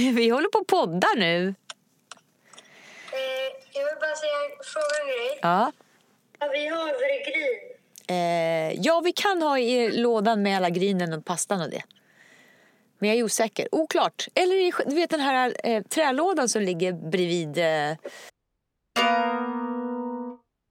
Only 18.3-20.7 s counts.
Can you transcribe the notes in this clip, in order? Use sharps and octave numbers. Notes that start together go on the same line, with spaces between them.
A#3 B3 A#4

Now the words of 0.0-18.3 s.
Vi håller på att podda nu. Eh, jag vill bara säga, fråga en grej. Ja. Ja, vi har havregrin. Eh, ja, vi kan ha i lådan med alla grinen och pastan och det. Men jag är osäker. Oklart. Eller i, du vet den här eh, trälådan som ligger bredvid eh,